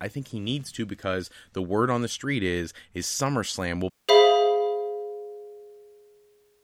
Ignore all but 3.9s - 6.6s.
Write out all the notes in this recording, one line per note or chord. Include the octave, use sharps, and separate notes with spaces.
G#4 C5 E5 F5 B5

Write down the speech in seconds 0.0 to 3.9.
I think he needs to because the word on the street is is SummerSlam will